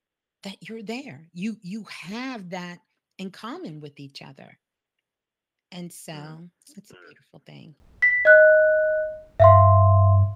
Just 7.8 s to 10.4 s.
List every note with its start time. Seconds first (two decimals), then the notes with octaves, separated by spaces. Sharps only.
8.02 B6
8.25 D#5 F#6
9.40 G2 E5 F5 C6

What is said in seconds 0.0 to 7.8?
that you're there. You you have that in common with each other. And so it's a beautiful thing.